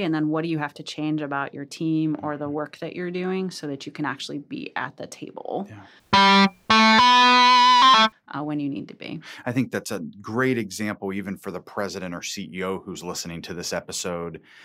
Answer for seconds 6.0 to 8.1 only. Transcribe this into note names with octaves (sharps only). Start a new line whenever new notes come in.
G3
A3
B3
C4
A3